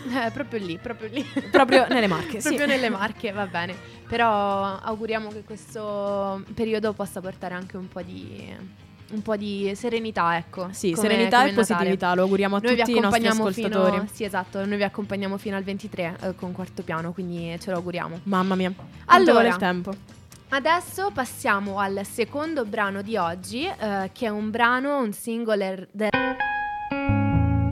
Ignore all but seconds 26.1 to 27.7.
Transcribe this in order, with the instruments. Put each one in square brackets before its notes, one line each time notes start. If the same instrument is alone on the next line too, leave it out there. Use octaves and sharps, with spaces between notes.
[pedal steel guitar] C4 B4
G#5
C#4
[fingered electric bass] G#2
E2 A2 E3